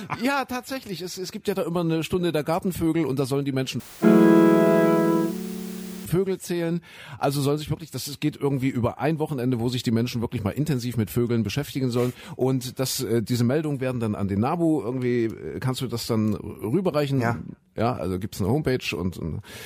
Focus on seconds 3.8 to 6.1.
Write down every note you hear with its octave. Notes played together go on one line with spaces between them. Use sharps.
E3 F#3 G#3 A3 E4 F4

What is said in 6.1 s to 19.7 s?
Vögel zählen. Also soll sich wirklich, das geht irgendwie über ein Wochenende, wo sich die Menschen wirklich mal intensiv mit Vögeln beschäftigen sollen. Und das, äh, diese Meldungen werden dann an den NABU irgendwie, äh, kannst du das dann rüberreichen? Ja. Ja, also gibt's eine Homepage und, und